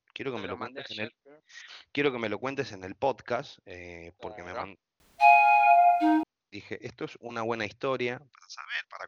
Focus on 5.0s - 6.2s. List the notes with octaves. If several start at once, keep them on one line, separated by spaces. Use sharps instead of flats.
F5 G#5
D#4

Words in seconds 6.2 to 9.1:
dije, esto es una buena historia para saber, para